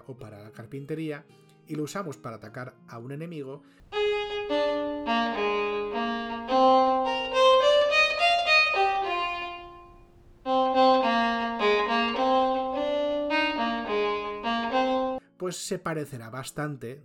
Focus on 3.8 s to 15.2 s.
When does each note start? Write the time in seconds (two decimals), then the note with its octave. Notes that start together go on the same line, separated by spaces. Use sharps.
3.92 G#4
4.50 D4
5.06 A#3
5.35 G#3
5.92 A#3
6.48 C4
7.05 A#4
7.33 C5
7.62 D5
7.91 D#5
8.19 F5
8.47 D#5
8.76 G4
9.04 F4
10.46 C4
10.74 C4
11.03 A#3
11.59 G#3
11.88 A#3
12.16 C4
12.73 D4
13.30 D#4
13.58 A#3
13.87 G#3
14.43 A#3
14.72 C4